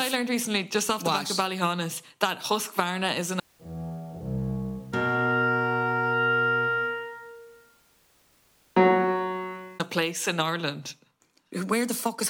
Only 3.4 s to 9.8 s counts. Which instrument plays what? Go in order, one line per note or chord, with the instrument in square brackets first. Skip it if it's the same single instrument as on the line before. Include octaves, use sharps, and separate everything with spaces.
[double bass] E2
C2
[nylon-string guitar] B2 [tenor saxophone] A#4
[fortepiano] F#3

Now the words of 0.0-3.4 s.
I learned recently, just off the back of Ballyhaunis? That Husqvarna isn't